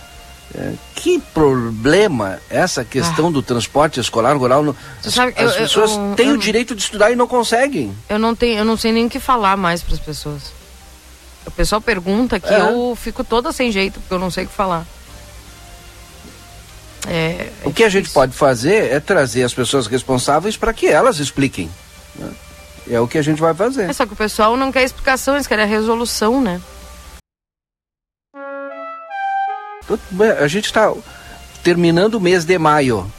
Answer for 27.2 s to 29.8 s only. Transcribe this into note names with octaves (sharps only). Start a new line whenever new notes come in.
C#4
E5
G5
G#4